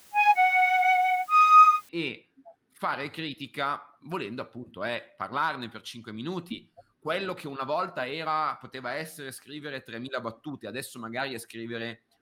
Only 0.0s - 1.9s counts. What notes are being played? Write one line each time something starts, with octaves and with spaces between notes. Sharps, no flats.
G#5
F#5
D#6